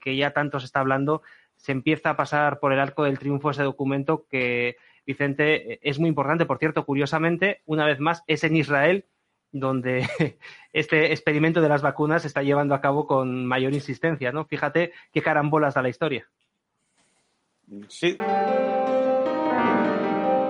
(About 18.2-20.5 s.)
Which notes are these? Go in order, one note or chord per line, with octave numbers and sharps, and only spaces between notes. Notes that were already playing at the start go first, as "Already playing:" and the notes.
Already playing: G3 A3
G4
C4
C4
C4
C4
D#4
B3 D#4
A#3
G3 A3
D#4
G3
C4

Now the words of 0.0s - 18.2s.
que ya tanto se está hablando, se empieza a pasar por el arco del triunfo ese documento que, Vicente, es muy importante. Por cierto, curiosamente, una vez más, es en Israel donde este experimento de las vacunas se está llevando a cabo con mayor insistencia, ¿no? Fíjate qué carambolas da la historia. Sí,